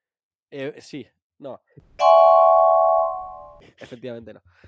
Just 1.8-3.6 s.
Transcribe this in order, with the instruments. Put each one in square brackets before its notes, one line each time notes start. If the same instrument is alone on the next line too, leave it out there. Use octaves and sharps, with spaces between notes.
[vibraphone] D5 E5 F#5 G#5 C6 C#6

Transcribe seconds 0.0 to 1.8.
eh, sí, no,